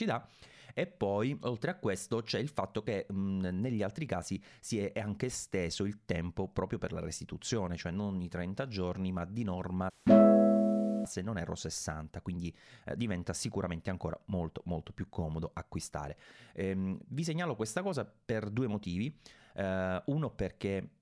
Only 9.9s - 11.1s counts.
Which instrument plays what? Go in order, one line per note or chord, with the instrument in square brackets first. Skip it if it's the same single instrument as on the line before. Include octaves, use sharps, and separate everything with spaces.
[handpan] G#3 B3 E4 C#5 E5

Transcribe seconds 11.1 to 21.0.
se non erro, 60, quindi eh, diventa sicuramente ancora molto molto più comodo acquistare. Ehm, vi segnalo questa cosa per due motivi. Eh, uno perché